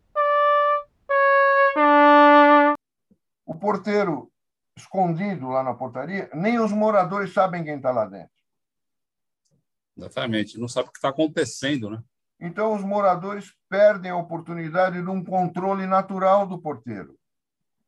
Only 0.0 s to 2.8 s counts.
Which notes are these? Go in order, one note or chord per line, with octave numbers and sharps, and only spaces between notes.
D5
C#5
D4